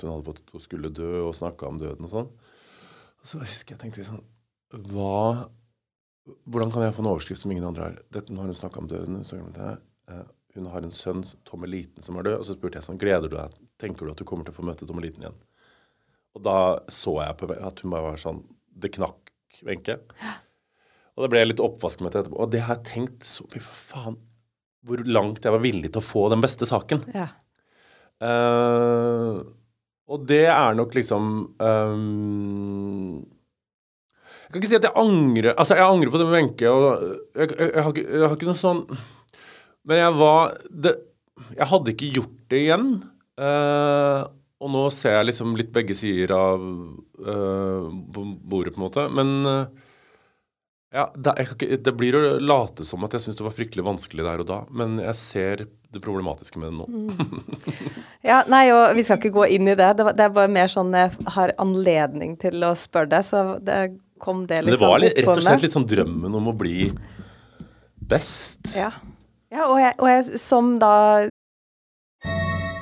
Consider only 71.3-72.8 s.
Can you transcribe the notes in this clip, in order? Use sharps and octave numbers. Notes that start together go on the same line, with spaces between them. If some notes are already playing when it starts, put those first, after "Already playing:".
G#1 F#2 F3 E5 C#6 A#6